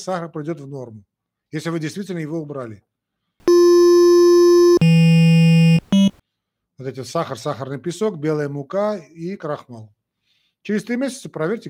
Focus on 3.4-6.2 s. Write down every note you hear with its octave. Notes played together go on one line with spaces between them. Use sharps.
F4
E3
G3